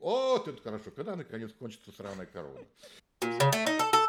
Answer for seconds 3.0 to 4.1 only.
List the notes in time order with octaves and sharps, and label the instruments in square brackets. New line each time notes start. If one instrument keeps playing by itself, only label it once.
[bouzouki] A#2
C#3
A3
D#4
A4
A4